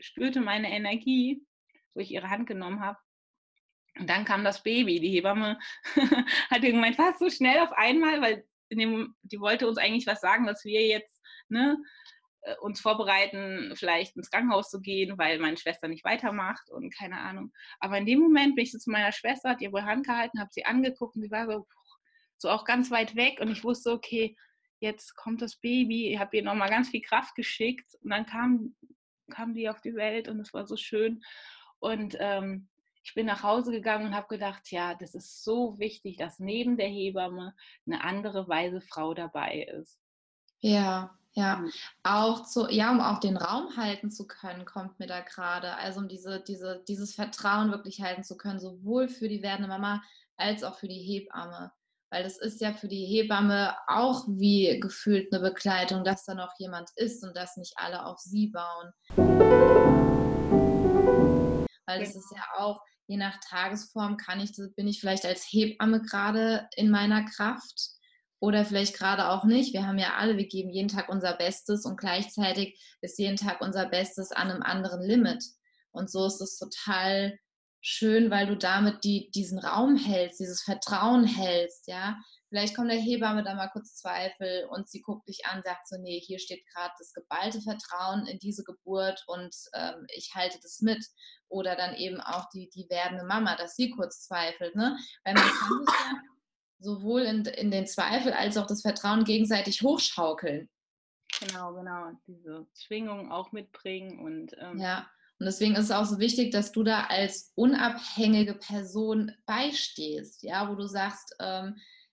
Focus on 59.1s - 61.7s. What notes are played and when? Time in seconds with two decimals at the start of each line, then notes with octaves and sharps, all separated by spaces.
59.17 G1 G2 E3 F#4
59.28 F#4
59.40 A4
59.50 B4
59.59 C5
59.68 B4
59.76 A4
59.84 D2 C3 E3
60.51 G1 F#2 D3 G4
60.84 F#4
60.95 G4
61.06 B4
61.18 F#1 E2 D3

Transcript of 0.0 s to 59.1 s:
spürte meine Energie, wo ich ihre Hand genommen habe. Und dann kam das Baby. Die Hebamme hat gemeint, fast so schnell auf einmal, weil dem, die wollte uns eigentlich was sagen, dass wir jetzt ne, äh, uns vorbereiten, vielleicht ins Krankenhaus zu gehen, weil meine Schwester nicht weitermacht und keine Ahnung. Aber in dem Moment bin ich so zu meiner Schwester, hat ihre Hand gehalten, habe sie angeguckt und sie war so, so auch ganz weit weg und ich wusste, okay, jetzt kommt das Baby. Ich habe ihr nochmal ganz viel Kraft geschickt und dann kam, kam die auf die Welt und es war so schön. Und ähm, ich bin nach Hause gegangen und habe gedacht, ja, das ist so wichtig, dass neben der Hebamme eine andere weise Frau dabei ist. Ja, ja. Auch zu, ja, um auch den Raum halten zu können, kommt mir da gerade. Also um diese, diese, dieses Vertrauen wirklich halten zu können, sowohl für die werdende Mama als auch für die Hebamme. Weil das ist ja für die Hebamme auch wie gefühlt eine Begleitung, dass da noch jemand ist und dass nicht alle auf sie bauen.